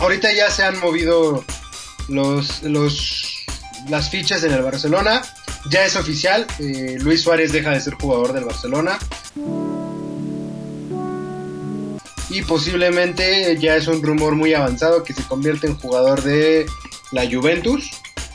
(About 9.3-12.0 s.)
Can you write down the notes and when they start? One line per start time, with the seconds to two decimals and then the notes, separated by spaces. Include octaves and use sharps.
9.36 D4
9.45 D3 F#3 A3 E4
10.17 D3 F#3 A3
10.90 D3 G#3 F#4
11.63 D3 G#3